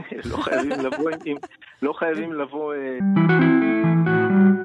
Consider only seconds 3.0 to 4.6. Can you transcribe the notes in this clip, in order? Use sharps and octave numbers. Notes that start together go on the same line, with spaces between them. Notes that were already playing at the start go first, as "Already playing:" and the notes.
Already playing: G3
E3 E4
F#4
C4 E4
A3
E3
A2 F#4
G3